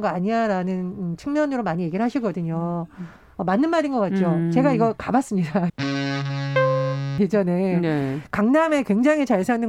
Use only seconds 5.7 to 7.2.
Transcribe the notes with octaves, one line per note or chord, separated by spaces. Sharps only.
C#3 C#4
C5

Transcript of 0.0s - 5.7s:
거 아니야 라는 측면으로 많이 얘기를 하시거든요. 어, 맞는 말인 것 같죠. 음. 제가 이거 가봤습니다